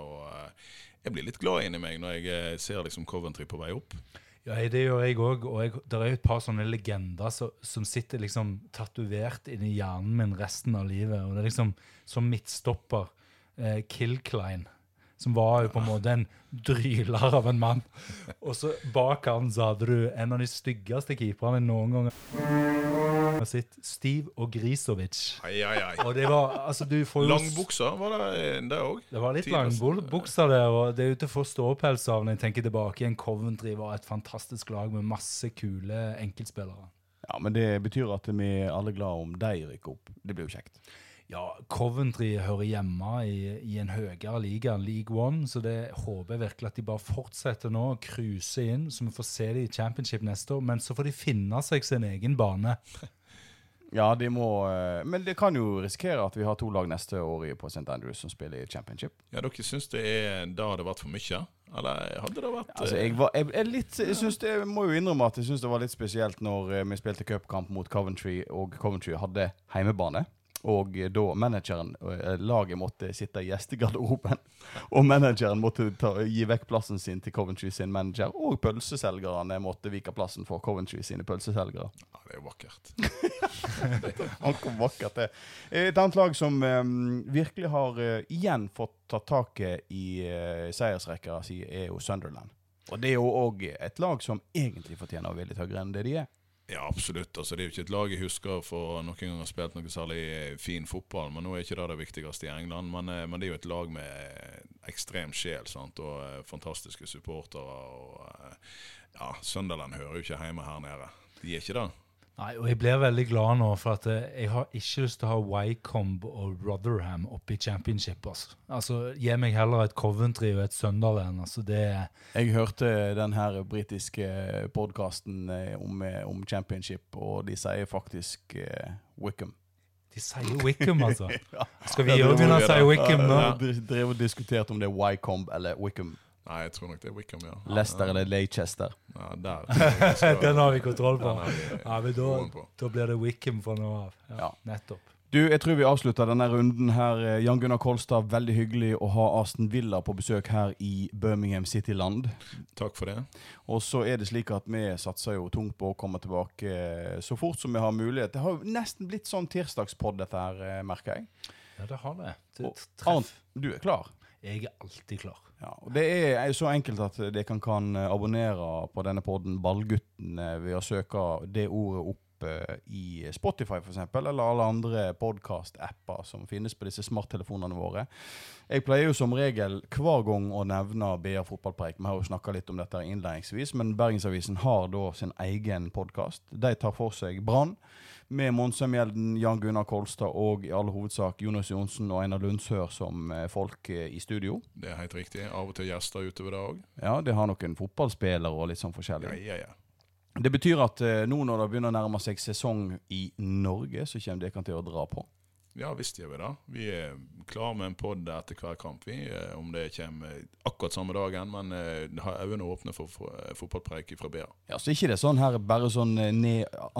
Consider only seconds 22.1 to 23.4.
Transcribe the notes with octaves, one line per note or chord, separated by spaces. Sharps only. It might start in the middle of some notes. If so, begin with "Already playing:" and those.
D3
D#3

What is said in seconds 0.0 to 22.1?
og eh, Jeg blir litt glad inni meg når jeg ser liksom Coventry på vei opp. Ja, det gjør jeg òg. Og jeg, det er jo et par sånne legender som, som sitter liksom tatovert inni hjernen min resten av livet. Og det er liksom som midtstopper eh, Kill Klein, som var jo på en måte en dryler av en mann. Og så bak han så hadde du en av de styggeste keeperne jeg noen gang